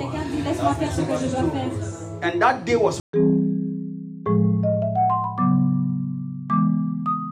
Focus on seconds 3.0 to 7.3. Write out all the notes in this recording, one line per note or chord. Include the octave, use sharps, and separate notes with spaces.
E3 G3 C4 G#4
A2 F3 G#3 G#4
D#5
E5
F#5
C6
B5
C#3 F#3 B3 D6
E3 G#3 B3 D6
D#6